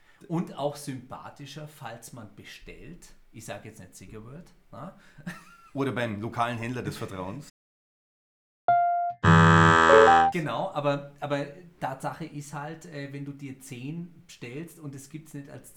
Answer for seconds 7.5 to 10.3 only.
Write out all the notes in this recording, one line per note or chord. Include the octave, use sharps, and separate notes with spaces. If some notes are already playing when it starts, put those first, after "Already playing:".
F5
E2 G2 E3
A4 C#5
G5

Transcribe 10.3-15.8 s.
Genau, aber, aber Tatsache ist halt, äh, wenn du dir 10 bestellst und es gibt es nicht als